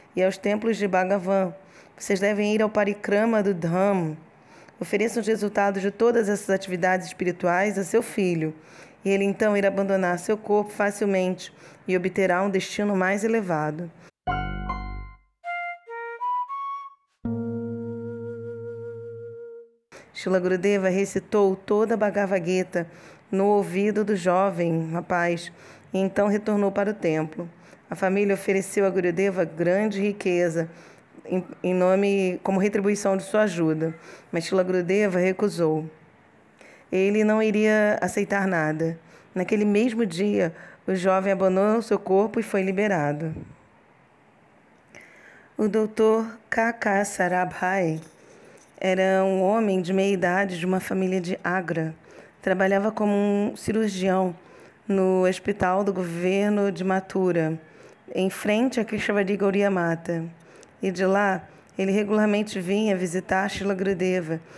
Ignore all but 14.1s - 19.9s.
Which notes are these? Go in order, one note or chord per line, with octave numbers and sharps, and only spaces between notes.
G1 F#5 C6 F6
C6
F5
A#4
B5
C#6
A2 A#3 A#4